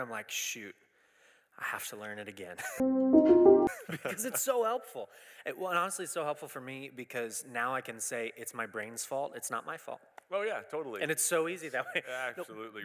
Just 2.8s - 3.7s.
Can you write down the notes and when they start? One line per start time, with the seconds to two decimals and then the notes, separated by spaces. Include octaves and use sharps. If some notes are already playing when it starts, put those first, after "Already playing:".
Already playing: C4
3.13 D#4
3.29 F4
3.46 G4